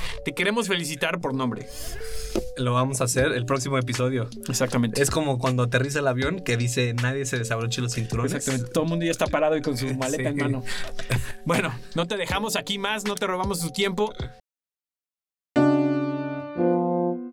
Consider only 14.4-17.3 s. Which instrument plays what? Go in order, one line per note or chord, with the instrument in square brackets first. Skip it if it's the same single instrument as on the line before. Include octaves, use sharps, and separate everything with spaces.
[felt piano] C#3 F#4 D#5 [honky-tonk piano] D4
[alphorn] F3 [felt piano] B3 F4 C5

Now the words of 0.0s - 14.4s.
te queremos felicitar por nombre. Lo vamos a hacer el próximo episodio. Exactamente. Es como cuando aterriza el avión que dice nadie se desabroche los cinturones. Exactamente. Todo el mundo ya está parado y con su maleta en mano. Bueno, no te dejamos aquí más, no te robamos tu tiempo.